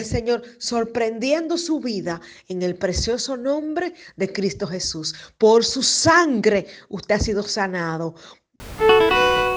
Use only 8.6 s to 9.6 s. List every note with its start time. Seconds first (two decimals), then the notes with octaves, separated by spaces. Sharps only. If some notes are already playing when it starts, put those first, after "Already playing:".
8.79 A4
8.89 F#4
9.00 E4
9.11 F#4 B4